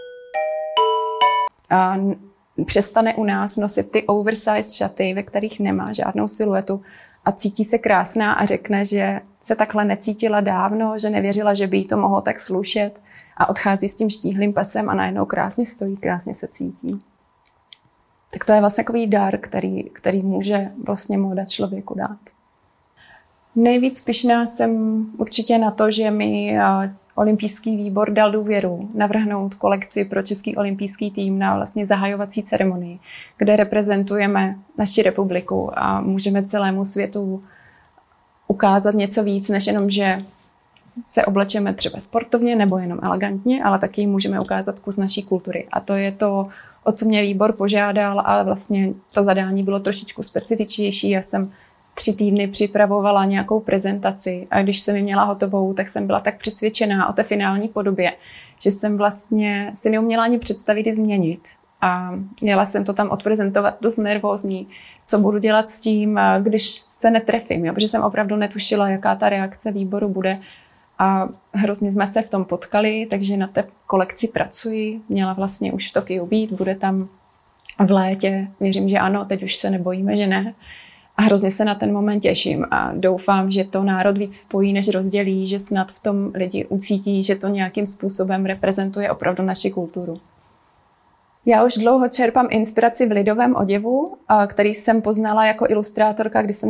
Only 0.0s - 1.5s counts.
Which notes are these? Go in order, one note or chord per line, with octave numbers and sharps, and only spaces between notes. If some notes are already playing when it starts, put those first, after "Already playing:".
Already playing: B4
D#5 G5
A4 B5
D5 F#5 B5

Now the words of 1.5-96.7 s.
a přestane u nás nosit ty oversized šaty, ve kterých nemá žádnou siluetu a cítí se krásná a řekne, že se takhle necítila dávno, že nevěřila, že by jí to mohlo tak slušet a odchází s tím štíhlým pasem a najednou krásně stojí, krásně se cítí. Tak to je vlastně takový dar, který, který může vlastně móda člověku dát. Nejvíc pišná jsem určitě na to, že mi olympijský výbor dal důvěru navrhnout kolekci pro český olympijský tým na vlastně zahajovací ceremonii, kde reprezentujeme naši republiku a můžeme celému světu ukázat něco víc, než jenom, že se oblečeme třeba sportovně nebo jenom elegantně, ale taky můžeme ukázat kus naší kultury. A to je to, o co mě výbor požádal a vlastně to zadání bylo trošičku specifičnější. Já jsem tři týdny připravovala nějakou prezentaci a když jsem ji měla hotovou, tak jsem byla tak přesvědčená o té finální podobě, že jsem vlastně si neuměla ani představit i změnit. A měla jsem to tam odprezentovat dost nervózní, co budu dělat s tím, když se netrefím, jo? protože jsem opravdu netušila, jaká ta reakce výboru bude. A hrozně jsme se v tom potkali, takže na té kolekci pracuji. Měla vlastně už v Tokiu být, bude tam v létě. Věřím, že ano, teď už se nebojíme, že ne. A hrozně se na ten moment těším a doufám, že to národ víc spojí, než rozdělí, že snad v tom lidi ucítí, že to nějakým způsobem reprezentuje opravdu naši kulturu. Já už dlouho čerpám inspiraci v lidovém oděvu, který jsem poznala jako ilustrátorka, kdy jsem